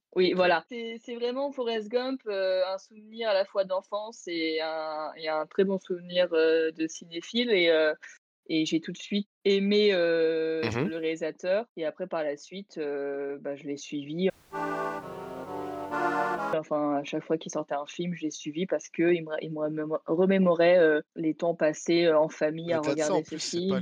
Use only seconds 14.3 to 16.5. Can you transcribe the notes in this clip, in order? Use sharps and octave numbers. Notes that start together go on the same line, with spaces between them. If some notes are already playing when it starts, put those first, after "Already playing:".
E3 A3 D4 G4
F2 C3 D#3 F#3
G2 D3 F#3
D3 F#3 A#3 D4 F4
E3 G#3 C#4